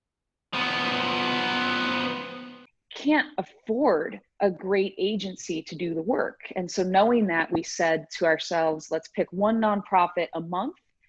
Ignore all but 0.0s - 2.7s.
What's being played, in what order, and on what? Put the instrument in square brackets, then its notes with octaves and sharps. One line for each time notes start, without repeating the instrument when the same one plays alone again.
[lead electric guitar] F3 B3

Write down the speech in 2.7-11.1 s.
can't afford a great agency to do the work. And so, knowing that, we said to ourselves, let's pick one nonprofit a month